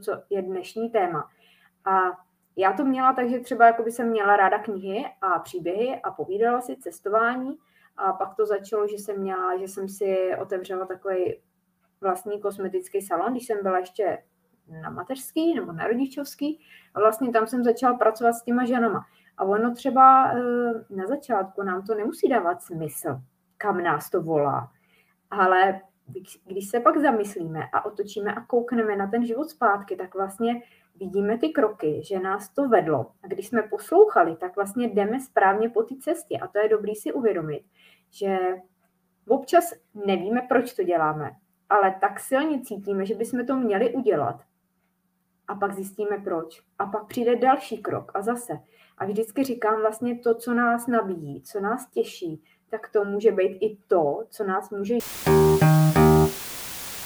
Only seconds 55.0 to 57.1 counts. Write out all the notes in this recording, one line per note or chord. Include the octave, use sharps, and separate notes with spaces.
D#2
D#3
D#2